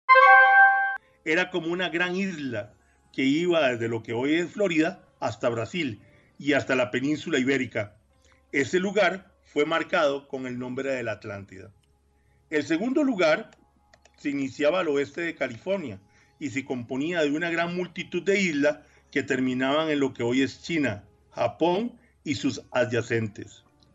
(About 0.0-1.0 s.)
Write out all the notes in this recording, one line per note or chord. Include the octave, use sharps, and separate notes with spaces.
C6
C5
C#6
G5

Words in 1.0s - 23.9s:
Era como una gran isla que iba desde lo que hoy es Florida hasta Brasil y hasta la península ibérica. Ese lugar fue marcado con el nombre de la Atlántida. El segundo lugar se iniciaba al oeste de California y se componía de una gran multitud de islas que terminaban en lo que hoy es China, Japón y sus adyacentes.